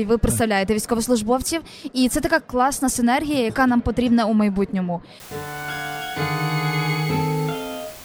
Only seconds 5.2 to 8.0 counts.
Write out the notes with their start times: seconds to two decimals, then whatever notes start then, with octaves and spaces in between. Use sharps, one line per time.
5.31 D3 F#5
5.68 F5 G#6
6.16 D3 D#3 G#4 F5 F6 C#7
7.09 C4 A4
7.49 D#5 F5